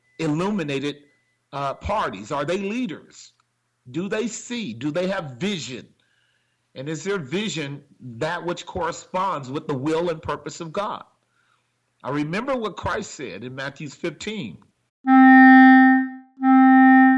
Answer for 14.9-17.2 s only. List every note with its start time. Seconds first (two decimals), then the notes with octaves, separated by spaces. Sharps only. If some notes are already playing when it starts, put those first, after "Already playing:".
15.07 C4
16.39 C4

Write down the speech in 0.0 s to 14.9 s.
illuminated uh, parties? Are they leaders? Do they see? Do they have vision? And is their vision that which corresponds with the will and purpose of god? I remember what christ said in matthew 15